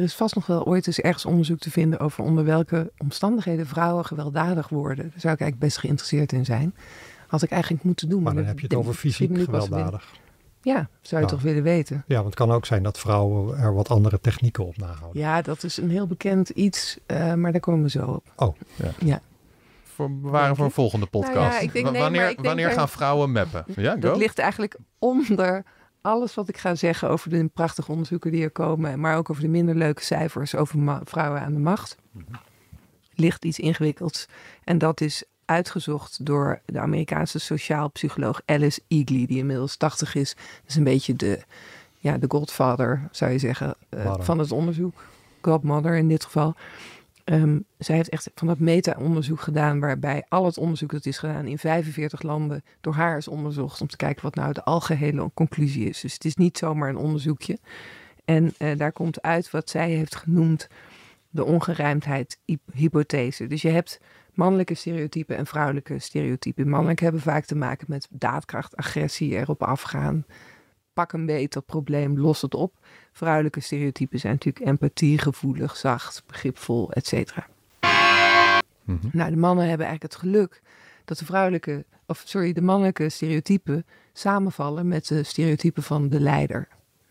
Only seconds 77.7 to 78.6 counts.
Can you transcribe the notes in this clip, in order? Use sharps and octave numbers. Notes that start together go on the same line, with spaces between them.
G2 G3 F4 G#4 C#6 E6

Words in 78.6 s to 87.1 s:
Mhm. Nou, de mannen hebben eigenlijk het geluk dat de vrouwelijke, of sorry, de mannelijke stereotypen samenvallen met de stereotypen van de leider.